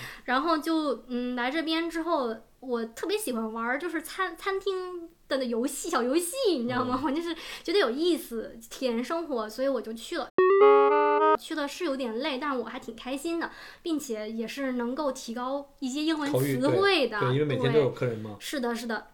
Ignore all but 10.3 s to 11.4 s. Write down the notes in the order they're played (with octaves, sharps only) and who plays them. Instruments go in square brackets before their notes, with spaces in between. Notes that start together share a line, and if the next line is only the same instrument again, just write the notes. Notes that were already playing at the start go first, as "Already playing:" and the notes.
[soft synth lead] F#4
G4
[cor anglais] C#4 [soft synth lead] G#4
[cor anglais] D4
D#4